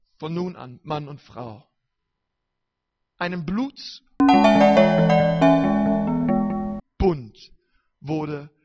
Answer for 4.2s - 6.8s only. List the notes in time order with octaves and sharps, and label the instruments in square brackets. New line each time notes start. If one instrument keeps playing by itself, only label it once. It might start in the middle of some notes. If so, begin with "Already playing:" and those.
Already playing: [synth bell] C#4
F#5 A5
G#3
E5 G#5
E3
D5 F#5
G#3 C#5 E5
E3
D5 F#5
E3
C#4 E5 G#5
G#3
E3
B3
G#3
G#3